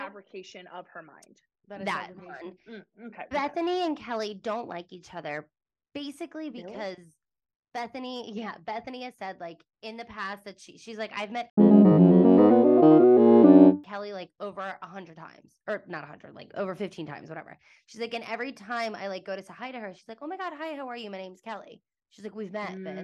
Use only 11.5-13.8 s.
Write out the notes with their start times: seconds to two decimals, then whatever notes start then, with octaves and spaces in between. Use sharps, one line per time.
11.57 F2 G#3
11.71 F#2 G#3
11.84 G#2 F#3
11.91 D#3
11.98 F#2 F3
12.11 F2 F#3
12.24 F#2 A#3
12.37 G#2 B3
12.50 A#2 B3
12.64 B2 D4
12.77 F4
12.82 D#3
12.91 F4
12.99 B2 F#4
13.17 A#2 G#4
13.44 F#2 D4